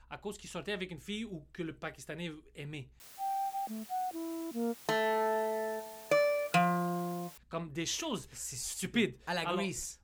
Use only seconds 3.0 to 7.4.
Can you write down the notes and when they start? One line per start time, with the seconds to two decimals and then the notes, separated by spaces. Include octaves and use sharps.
3.19 G5
3.53 G5
3.69 A3
3.89 F#5
4.13 E4
4.53 A#3
4.89 A3
6.11 D5
6.54 F3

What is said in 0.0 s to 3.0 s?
à cause qu'il sortait avec une fille ou que le Pakistanais aimait.